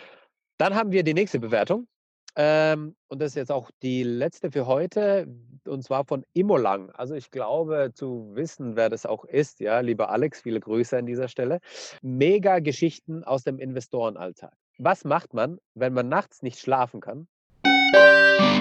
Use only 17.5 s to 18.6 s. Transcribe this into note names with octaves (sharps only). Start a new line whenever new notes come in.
C#4 F#5
G4 D5 C6 G6
G3 B3 D6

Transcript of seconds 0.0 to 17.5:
Dann haben wir die nächste Bewertung. Ähm, und das ist jetzt auch die letzte für heute, und zwar von Immolang. Also ich glaube zu wissen, wer das auch ist. Ja, lieber Alex, viele Grüße an dieser Stelle. Mega Geschichten aus dem Investorenalltag. Was macht man, wenn man nachts nicht schlafen kann?